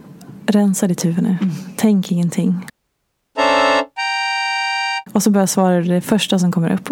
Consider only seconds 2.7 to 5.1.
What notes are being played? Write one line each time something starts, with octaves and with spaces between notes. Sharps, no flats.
C#4 D4 A4 C5 E5 A#5
G5 A#5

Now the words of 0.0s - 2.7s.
rensa ditt huvud nu. Tänk ingenting.